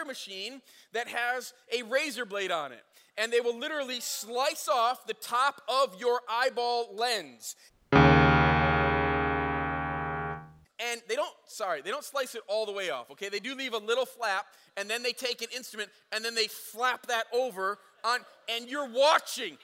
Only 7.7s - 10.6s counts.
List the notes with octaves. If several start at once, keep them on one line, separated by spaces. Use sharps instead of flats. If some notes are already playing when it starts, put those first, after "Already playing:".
D#2 C#3